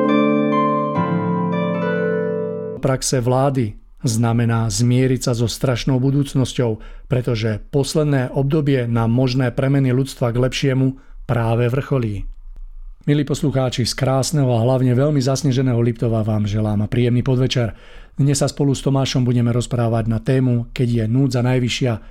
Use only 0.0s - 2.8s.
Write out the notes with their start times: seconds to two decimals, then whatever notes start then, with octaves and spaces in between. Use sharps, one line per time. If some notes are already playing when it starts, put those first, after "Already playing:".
Already playing: D3 A3 C4 C5
0.08 D5
0.52 C6
0.95 A2 F3 C4 B5
1.52 D5
1.74 A4
1.81 B4